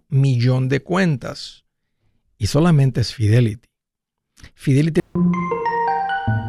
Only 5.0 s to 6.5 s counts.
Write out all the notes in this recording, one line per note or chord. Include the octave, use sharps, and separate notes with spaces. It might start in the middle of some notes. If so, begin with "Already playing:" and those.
F3
C6
A#4
A#5
G5
F#6
A2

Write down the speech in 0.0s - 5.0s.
millón de cuentas. Y solamente es Fidelity. Fidelity